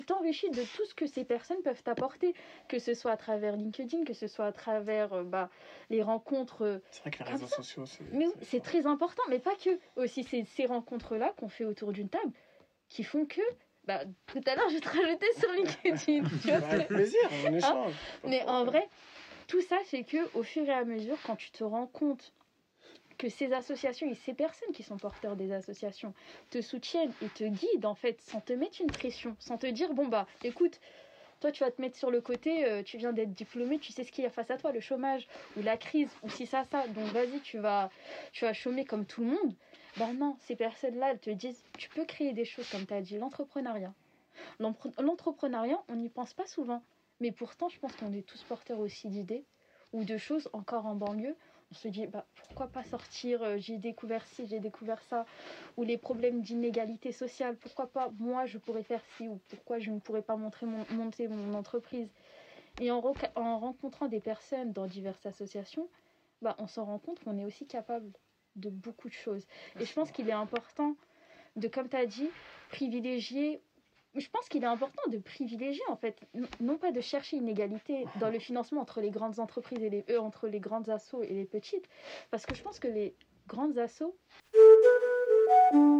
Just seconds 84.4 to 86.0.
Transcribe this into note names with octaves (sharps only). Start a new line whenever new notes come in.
A4
B4
B4
A4
F#5
D4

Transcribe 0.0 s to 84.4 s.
t'enrichis de tout ce que ces personnes peuvent t'apporter, que ce soit à travers LinkedIn, que ce soit à travers euh, bah, les rencontres. euh, C'est vrai que les réseaux ça. sociaux, c'est. Mais c'est très important, mais pas que. Aussi, c'est ces rencontres-là qu'on fait autour d'une table qui font que. Bah, tout à l'heure, je te rajoutais sur LinkedIn. tu vois. Avec plaisir, on échange. Pas de Mais en vrai, tout ça fait que au fur et à mesure, quand tu te rends compte que ces associations et ces personnes qui sont porteurs des associations te soutiennent et te guident en fait, sans te mettre une pression, sans te dire bon bah écoute, toi tu vas te mettre sur le côté, euh, tu viens d'être diplômé, tu sais ce qu'il y a face à toi, le chômage ou la crise ou si ça ça, donc vas-y tu vas tu vas chômer comme tout le monde. Ben non, ces personnes-là, elles te disent tu peux créer des choses comme tu as dit, l'entrepreneuriat. L'entrepreneuriat, on n'y pense pas souvent. Mais pourtant, je pense qu'on est tous porteurs aussi d'idées ou de choses encore en banlieue. On se dit, bah, pourquoi pas sortir euh, J'ai découvert ci, j'ai découvert ça. Ou les problèmes d'inégalité sociale. Pourquoi pas moi, je pourrais faire ci ou pourquoi je ne pourrais pas montrer mon- monter mon entreprise. Et en, en rencontrant des personnes dans diverses associations, bah, on s'en rend compte qu'on est aussi capable de beaucoup de choses. Et je pense qu'il est important de, comme tu as dit, privilégier je pense qu'il est important de privilégier en fait, non pas de chercher une égalité dans le financement entre les grandes entreprises et les euh, entre les grandes assos et les petites, parce que je pense que les grandes assos